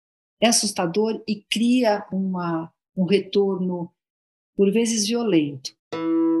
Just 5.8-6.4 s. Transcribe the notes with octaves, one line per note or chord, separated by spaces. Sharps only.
E3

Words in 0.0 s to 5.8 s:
É assustador e cria uma um retorno, por vezes violento.